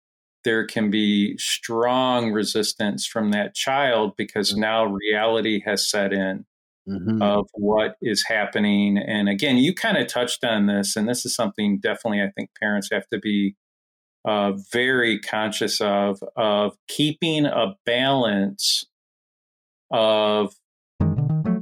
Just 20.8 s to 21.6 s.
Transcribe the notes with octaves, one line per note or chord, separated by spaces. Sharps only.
F#2 D#3 E3 G#3
B2 D3
D#3
F3 F#3 A3